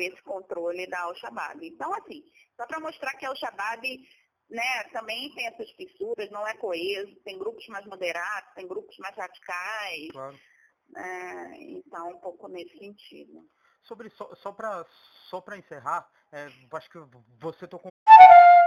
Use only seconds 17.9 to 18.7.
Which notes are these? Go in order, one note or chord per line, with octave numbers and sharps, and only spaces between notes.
A5
F#5
F5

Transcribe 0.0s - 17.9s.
esse controle da Al-Shabaab. Então, assim, só para mostrar que a Al-Shabaab né, também tem essas fissuras, não é coeso, tem grupos mais moderados, tem grupos mais radicais. Claro. Né, então, um pouco nesse sentido. Sobre, só só para só encerrar, é, acho que você tocou